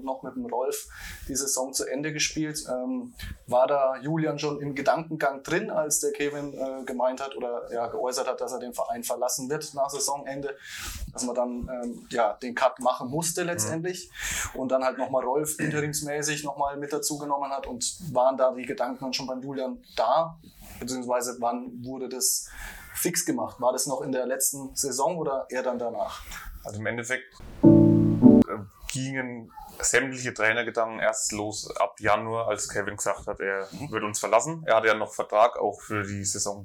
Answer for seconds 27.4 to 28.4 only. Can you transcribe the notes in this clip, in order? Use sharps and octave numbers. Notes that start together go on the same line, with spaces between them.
A2 E3 D4
B2 A3 D4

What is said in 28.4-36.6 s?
äh, gingen sämtliche Trainergedanken erst los ab Januar, als Kevin gesagt hat, er würde uns verlassen. Er hatte ja noch Vertrag, auch für die Saison,